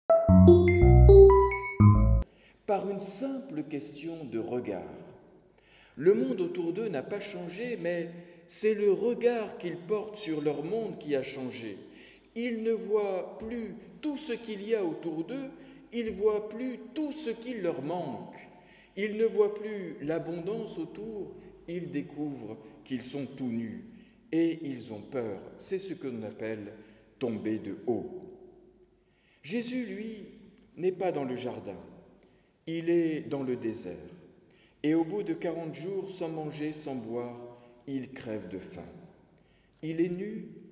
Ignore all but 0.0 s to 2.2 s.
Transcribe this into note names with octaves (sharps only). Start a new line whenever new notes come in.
E5
F#2
F4
C7
B1
G4
B5
C#7
G#2
A1